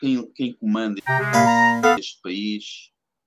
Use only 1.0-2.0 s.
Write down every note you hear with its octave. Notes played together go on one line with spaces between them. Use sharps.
C3 G5 A#5
C3 G#3
A#2 F5 B5
A#5
B3 A4 F5